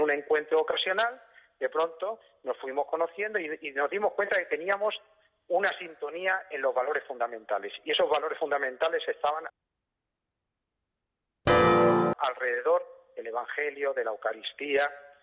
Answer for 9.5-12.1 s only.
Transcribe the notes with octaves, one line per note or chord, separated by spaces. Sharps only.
A#2 D3 F3 G3 B4 D5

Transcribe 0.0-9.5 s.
un encuentro ocasional, de pronto nos fuimos conociendo y, y nos dimos cuenta que teníamos una sintonía en los valores fundamentales. Y esos valores fundamentales estaban